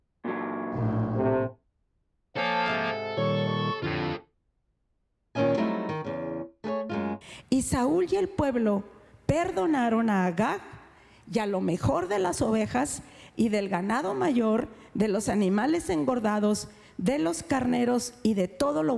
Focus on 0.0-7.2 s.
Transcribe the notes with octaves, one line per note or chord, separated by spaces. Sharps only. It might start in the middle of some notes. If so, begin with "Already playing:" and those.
A#2 F#3
A#1 A2
C3 A3
F3 A#3 A4 C#5 G#5 A5
G#2 C3
A#2 D#3 G3 C#5 C#6
D#2
F2 A2 D3 F4 A4
A#2 D#3 E3 C#4 D#5 G#5
F#3 G3 A3 C4 D#4 E4
D#3
E2 C#3
A3 G#4 B4 C#5
F#2 G#3 F4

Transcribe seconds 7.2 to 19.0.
Y Saúl y el pueblo perdonaron a Agag y a lo mejor de las ovejas y del ganado mayor, de los animales engordados, de los carneros y de todo lo